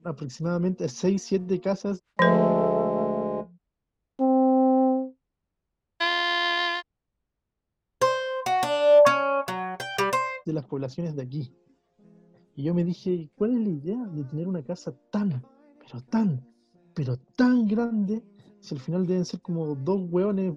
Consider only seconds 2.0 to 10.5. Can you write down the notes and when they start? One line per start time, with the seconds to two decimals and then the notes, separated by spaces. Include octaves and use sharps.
2.19 D2 F3 G#3 A3 B4
4.21 C4
6.01 F4
8.02 C5
8.46 F#4
8.63 D4
9.06 C#4
9.48 F#3
9.80 G5
9.98 G3
10.13 C5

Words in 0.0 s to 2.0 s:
aproximadamente 6, 7 casas